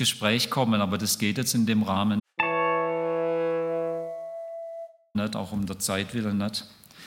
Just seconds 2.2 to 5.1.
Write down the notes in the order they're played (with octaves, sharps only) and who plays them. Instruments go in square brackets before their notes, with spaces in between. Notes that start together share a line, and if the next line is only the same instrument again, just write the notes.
[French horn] E3 [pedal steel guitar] C#5 A5 [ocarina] E5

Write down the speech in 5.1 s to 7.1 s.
nicht, auch um der Zeit willen nicht.